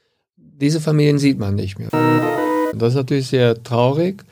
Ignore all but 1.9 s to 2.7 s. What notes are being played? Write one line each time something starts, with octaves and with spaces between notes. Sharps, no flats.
B2 D#3 D#4 A#4 E6
F4 A4 D#5
D#4 B4